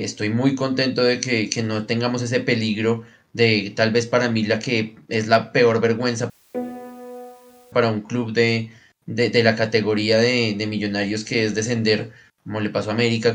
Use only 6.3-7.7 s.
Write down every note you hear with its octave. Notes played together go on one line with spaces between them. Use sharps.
B3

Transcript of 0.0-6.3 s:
estoy muy contento de que, no tengamos ese peligro de tal vez para mí la que es la peor vergüenza